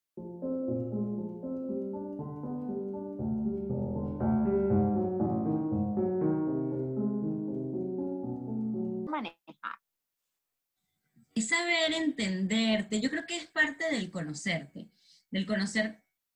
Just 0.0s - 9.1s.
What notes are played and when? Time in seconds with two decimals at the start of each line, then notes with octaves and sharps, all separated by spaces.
0.17 F3
0.42 C4
0.68 A#2
0.92 G#3
1.18 F3
1.43 C4
1.69 G3
1.93 D4
2.19 D3
2.43 B3
2.68 G3
2.93 D4
3.19 D2
3.45 G3
3.70 E1
3.95 D3
4.20 D2
4.45 G3
4.70 G#2
4.95 F#3
5.20 A1
5.45 D#3
5.71 G#2
5.97 F#3
6.21 D#3
6.47 C3
6.72 C3
6.96 G#3
7.22 D#3
7.48 C3
7.73 F#3
7.98 C#4
8.23 B2
8.47 A3
8.74 F#3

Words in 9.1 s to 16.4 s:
manejar. Es saber entenderte. Yo creo que es parte del conocerte, del conocer